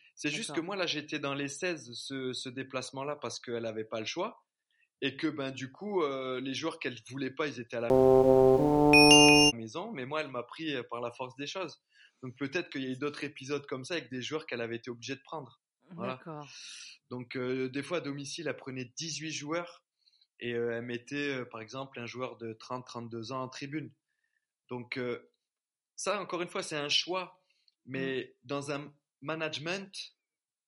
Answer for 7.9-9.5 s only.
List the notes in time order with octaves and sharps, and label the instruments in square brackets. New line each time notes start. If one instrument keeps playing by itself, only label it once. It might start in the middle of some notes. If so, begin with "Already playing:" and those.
Already playing: [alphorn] C3
C3
D3
[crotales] D#7
F7
D#7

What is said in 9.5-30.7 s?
maison mais moi elle m'a pris par la force des choses. Donc peut-être qu'il y a eu d'autres épisodes comme ça avec des joueurs qu'elle avait été obligée de prendre. Voilà. D'accord. Donc euh, des fois à domicile, elle prenait 18 joueurs et euh, elle mettait euh, par exemple un joueur de 30-32 ans en tribune. Donc euh, ça, encore une fois, c'est un choix. Mais mmh. dans un management,